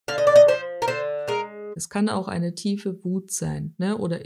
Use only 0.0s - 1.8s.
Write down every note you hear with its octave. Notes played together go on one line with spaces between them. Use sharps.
D3 F5
D#5
D5
D#5
F3 C5
A#4
D3 C5
G#3 A#4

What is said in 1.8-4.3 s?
es kann auch eine tiefe Wut sein, ne, oder